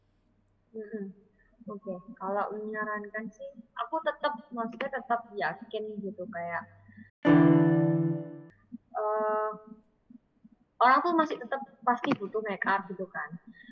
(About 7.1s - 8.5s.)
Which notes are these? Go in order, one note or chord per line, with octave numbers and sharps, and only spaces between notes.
D3 E3 D4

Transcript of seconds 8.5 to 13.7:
eh orang tuh masih tetap pasti butuh make up gitu kan.